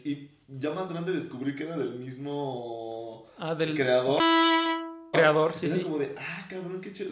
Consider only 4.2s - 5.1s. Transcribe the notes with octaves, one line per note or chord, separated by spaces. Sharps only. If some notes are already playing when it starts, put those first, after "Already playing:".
Already playing: E4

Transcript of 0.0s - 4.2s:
Y ya más grande descubrí que era del mismo Ah, del creador.